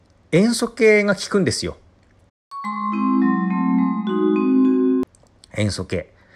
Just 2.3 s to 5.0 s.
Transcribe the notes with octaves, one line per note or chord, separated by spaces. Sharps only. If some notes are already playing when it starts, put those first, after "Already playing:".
C#6
G#3 C6
C4 E4
F#3
A3 C4
G#3
D#4 F#4
C4
F#4